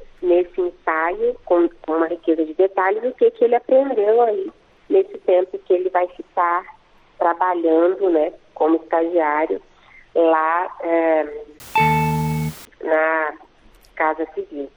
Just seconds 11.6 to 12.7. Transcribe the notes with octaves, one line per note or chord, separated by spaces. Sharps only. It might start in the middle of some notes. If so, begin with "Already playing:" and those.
D#2 A4 A5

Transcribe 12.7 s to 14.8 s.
na Casa Civil.